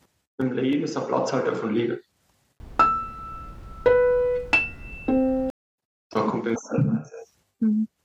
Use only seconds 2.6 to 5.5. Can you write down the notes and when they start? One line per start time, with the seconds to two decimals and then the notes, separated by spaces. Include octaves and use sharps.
2.79 E6
3.86 B4
4.53 E7
5.08 C4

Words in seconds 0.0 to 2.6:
im Leben, ist ein Platzhalter von Liebe.